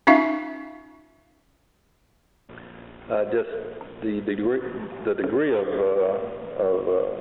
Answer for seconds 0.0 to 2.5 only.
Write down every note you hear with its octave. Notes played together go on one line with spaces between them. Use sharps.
C#4 D#4 F4 E5 F5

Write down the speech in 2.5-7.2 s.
Uh, just the degree, the degree of, uh, of uh,